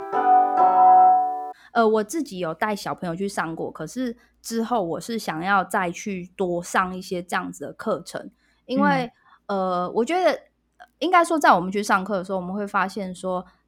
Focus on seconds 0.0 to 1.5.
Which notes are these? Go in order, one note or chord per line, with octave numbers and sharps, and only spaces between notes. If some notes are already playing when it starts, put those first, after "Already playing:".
Already playing: E4 G4
G3 B3 D4 A4
F#3 B3 E4